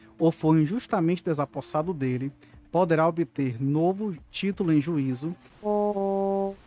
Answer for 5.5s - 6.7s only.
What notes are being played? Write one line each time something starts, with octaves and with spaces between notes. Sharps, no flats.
G#3
G3